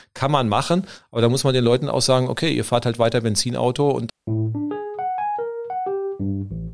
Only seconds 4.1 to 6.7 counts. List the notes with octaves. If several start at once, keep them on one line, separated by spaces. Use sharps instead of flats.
A2
D4
G#4
F#5
G#5
A#4
F#5
G4
G2
A1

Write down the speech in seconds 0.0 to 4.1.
Kann man machen. Aber da muss man den Leuten auch sagen, okay, ihr fahrt halt weiter Benzinauto und